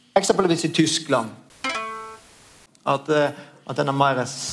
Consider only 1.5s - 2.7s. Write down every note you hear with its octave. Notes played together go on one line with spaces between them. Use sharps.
C4
E4
A3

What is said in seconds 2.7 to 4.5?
At, eh, at den er mer